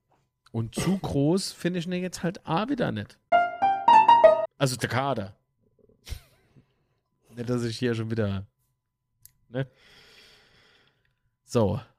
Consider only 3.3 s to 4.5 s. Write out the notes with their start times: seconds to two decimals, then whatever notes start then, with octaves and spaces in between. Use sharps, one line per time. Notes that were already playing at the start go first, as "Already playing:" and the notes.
3.32 F5
3.62 G5
3.88 A#5
3.93 A5
4.08 A#5
4.24 D#5